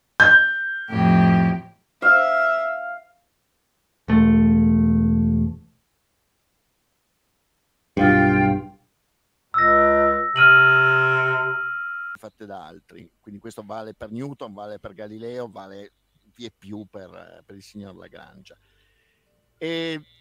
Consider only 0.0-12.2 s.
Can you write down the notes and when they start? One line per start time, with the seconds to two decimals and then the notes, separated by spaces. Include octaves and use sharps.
0.20 G6
0.89 F2 A2 G4
2.02 E5 F5
4.08 E1 A3
7.97 B1 G2 F4 G5
9.54 C#2 E6 A#6
10.36 C3 F6 D#7 F#7